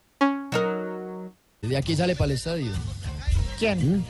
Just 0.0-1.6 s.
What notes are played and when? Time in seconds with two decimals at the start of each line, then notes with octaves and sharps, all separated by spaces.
0.21 C#4
0.52 F#3 D#4 A#4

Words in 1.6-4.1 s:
De aquí sale para el estadio. ¿Quién?